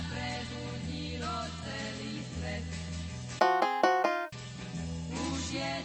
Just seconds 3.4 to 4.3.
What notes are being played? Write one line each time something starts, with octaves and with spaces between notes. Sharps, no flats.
F3 F#4
C4 G#4
F3 F#4
D#4 F4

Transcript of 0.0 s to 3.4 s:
prebudilo celý svet.